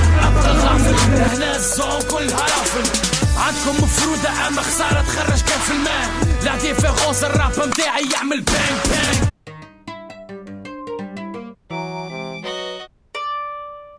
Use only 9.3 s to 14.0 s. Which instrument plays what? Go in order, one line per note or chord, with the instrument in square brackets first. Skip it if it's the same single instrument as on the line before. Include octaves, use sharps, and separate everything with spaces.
[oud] D#3
D#4
E4
E5
G3
G2
C5
A#4
G3
E4
A#3
[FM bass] E3 [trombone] F#3 [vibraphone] E5 G#5 A#5 [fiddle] D6
[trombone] C3 [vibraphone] G#3
[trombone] F#3 [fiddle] F#4 D#5 [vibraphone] B4
[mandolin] D5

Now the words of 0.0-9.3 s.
ابقى غافل هنا الزون كلها رافل عندكم مفروضة أما خسارة تخرج كان في الماء لا ديفيرونس الراب متاعي يعمل بانج بانج.